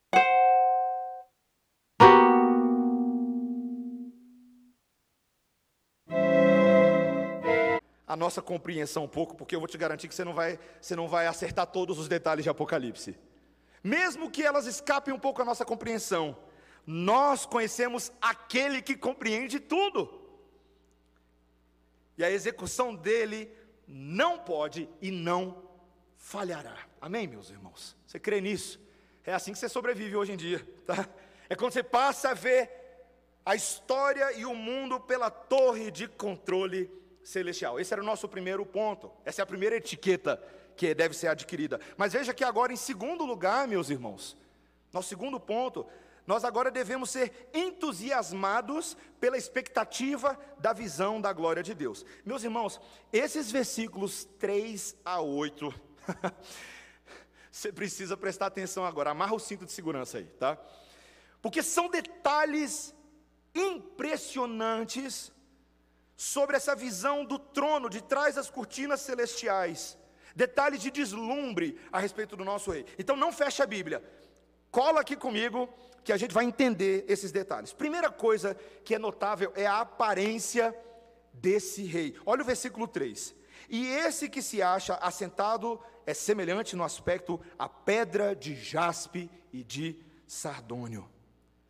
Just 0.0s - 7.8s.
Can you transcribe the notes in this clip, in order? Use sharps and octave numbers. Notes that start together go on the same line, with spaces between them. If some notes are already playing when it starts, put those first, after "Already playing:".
C5 F#5
A#3 B3 F#4 G4
E3 G3 C#4 C5 E5
E4 A#4 B4 E5 F5